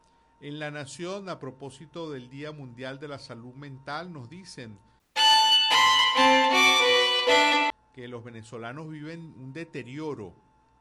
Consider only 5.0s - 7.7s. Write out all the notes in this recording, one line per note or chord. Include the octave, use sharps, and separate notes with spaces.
A5 F#6
B5 C6
C4 A5
F#4 D6
B4
D4 E5